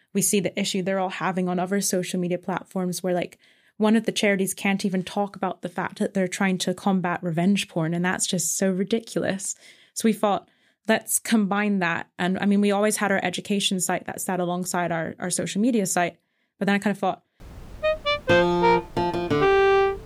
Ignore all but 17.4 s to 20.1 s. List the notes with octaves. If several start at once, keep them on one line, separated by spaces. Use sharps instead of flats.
D#5
D5
F3 C5
A#4
F3
F3
D3
G4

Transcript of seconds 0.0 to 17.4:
we see the issue they're all having on other social media platforms where like one of the charities can't even talk about the fact that they're trying to combat revenge porn, and that's just so ridiculous. So we thought, let's combine that. And I mean, we always had our education site that sat alongside our, our social media site. But then I kind of thought,